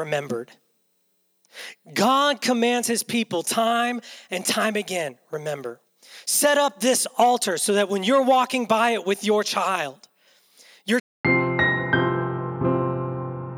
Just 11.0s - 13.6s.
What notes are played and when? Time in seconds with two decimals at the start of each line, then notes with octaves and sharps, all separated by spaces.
11.25 C3 F3 C4 C7
11.59 A#6
11.93 C3 F3 C4 G6
12.61 C3 F3 C4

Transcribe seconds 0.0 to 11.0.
remembered. God commands his people time and time again remember. Set up this altar so that when you're walking by it with your child, your